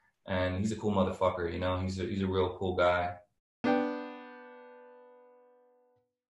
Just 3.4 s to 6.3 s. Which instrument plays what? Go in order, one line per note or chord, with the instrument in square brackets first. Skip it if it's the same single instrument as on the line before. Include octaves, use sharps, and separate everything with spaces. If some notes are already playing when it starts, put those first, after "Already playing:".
[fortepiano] B3 D4 G5